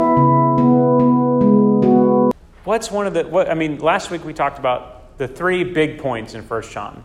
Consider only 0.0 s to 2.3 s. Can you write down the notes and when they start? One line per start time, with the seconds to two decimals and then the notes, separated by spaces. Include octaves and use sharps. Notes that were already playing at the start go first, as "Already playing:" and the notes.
Already playing: B3 E4
0.17 C#3
0.58 B3
1.00 B3
1.41 G#3
1.82 B3 F#4